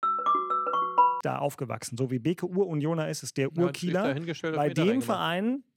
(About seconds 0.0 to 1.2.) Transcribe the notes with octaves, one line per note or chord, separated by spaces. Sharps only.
F#4 E6
B4
D6
F#4
B4 E6
B4
C#6
F#4
B4 B5